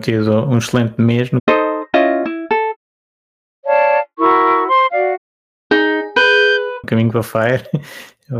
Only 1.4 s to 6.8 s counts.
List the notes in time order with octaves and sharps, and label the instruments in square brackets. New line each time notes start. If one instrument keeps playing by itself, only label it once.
[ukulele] D#4 A4 C5 D#5
C#4 E4 F4 D#5
E4
A4
[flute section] C#5 D5 F5 A5
E4 F#4 A#4 C#6
C5 C6
F#4 D5 F5
[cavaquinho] D#4 [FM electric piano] G#4
[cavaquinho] B4 [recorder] G6